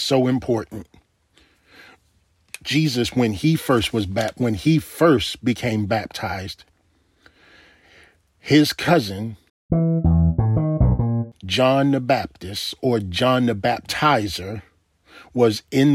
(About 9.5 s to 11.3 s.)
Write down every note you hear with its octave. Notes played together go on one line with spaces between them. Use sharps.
E3
E2
A2
D#3
B1 G2
A#2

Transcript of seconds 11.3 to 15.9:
John the Baptist or John the Baptizer, was in